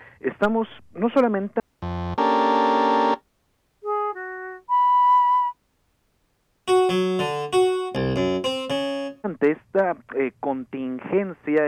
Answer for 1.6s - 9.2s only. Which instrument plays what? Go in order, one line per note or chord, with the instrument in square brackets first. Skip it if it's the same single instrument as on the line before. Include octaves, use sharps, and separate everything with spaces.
[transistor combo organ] F2
A#3 C#4 D4 G4 A4 A#4
[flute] G#4
F#4
B5
[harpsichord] F#4
F#3
D3
F#4
C2
F#2
C4
C#3